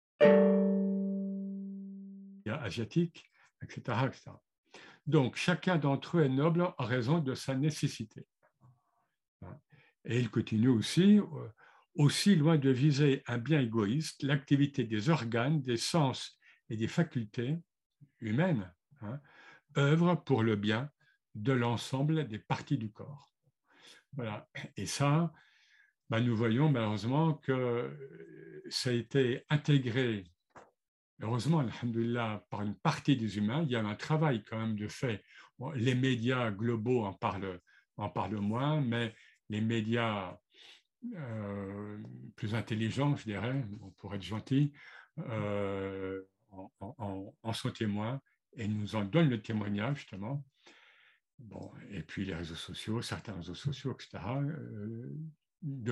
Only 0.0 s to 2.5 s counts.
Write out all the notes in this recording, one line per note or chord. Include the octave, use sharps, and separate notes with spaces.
G3 A4 A#4 D5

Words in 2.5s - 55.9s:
est asiatique, etc. Donc, chacun d'entre eux est noble en raison de sa nécessité. Et il continue aussi, euh, aussi loin de viser un bien égoïste, l'activité des organes, des sens et des facultés humaines hein, œuvre pour le bien de l'ensemble des parties du corps. Et ça, bah, nous voyons malheureusement que ça a été intégré, heureusement, alhamdulillah, par une partie des humains. Il y a un travail quand même de fait. Les médias globaux en parlent, en parlent moins, mais les médias euh, plus intelligents, je dirais, pour être gentil, euh, en, sont témoins et nous en donnent le témoignage, justement. Et puis les réseaux sociaux, certains réseaux sociaux, etc. Euh, de